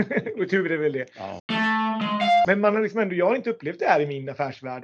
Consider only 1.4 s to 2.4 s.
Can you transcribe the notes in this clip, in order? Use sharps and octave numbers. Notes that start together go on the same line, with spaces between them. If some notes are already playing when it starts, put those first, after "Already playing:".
A3
G#3
F5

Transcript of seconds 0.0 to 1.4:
och tur är väl det. Ja.